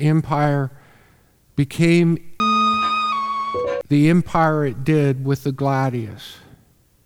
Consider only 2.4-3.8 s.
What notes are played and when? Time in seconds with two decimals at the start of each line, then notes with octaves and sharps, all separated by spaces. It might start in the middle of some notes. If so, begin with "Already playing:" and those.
Already playing: A3 D#6
3.12 C#6
3.54 B4
3.64 C#5